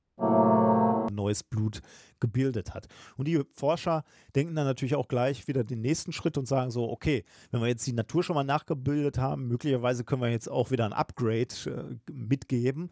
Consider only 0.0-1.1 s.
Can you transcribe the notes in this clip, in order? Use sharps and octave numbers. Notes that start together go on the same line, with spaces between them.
A2 C3 F#3 A3 A#3